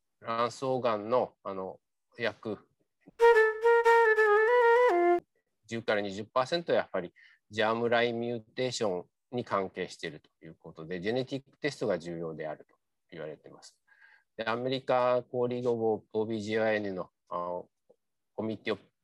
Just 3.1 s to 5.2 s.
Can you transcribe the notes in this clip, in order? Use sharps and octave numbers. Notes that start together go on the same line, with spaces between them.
A#4
A4
A#4
A#4
A4
A4
G#4
A4
B4
A#4
B4
F4